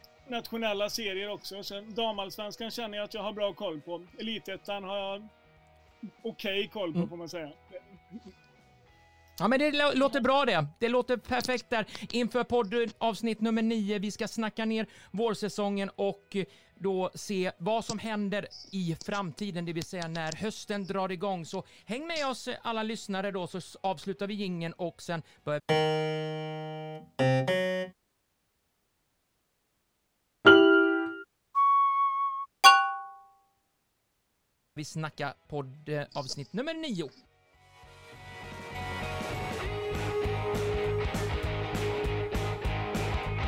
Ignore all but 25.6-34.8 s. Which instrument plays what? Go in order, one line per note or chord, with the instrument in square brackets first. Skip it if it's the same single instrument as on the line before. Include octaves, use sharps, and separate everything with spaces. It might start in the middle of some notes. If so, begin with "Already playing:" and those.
[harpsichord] D#3
C3
F#3
[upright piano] E4 G4 F6 F#7
[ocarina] C#6
[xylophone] G5 C#6 F#6 F7